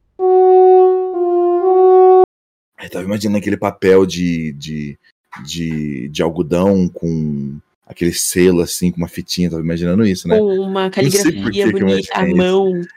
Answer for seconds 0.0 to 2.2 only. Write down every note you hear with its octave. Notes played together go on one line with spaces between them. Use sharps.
F#4
F4
F#4